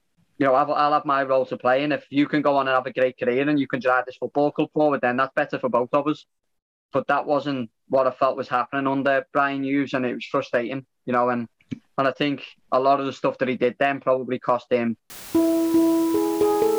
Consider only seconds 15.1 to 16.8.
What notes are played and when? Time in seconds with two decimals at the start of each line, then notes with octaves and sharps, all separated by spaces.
15.35 E4
15.74 E4
16.14 G#4
16.41 G#4
16.62 A4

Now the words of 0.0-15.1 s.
you know, I'll, I'll have my role to play. And if you can go on and have a great career and you can drive this football club forward, then that's better for both of us. But that wasn't what I felt was happening under Bryan Hughes, and it was frustrating. You know, and and I think a lot of the stuff that he did then probably cost him